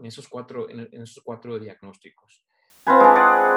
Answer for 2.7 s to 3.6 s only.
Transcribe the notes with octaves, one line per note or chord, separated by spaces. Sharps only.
C4 F4 B4 G#5
G#3 D4
G#4 D5 F#5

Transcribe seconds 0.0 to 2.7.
En esos cuatro, en, en esos cuatro diagnósticos.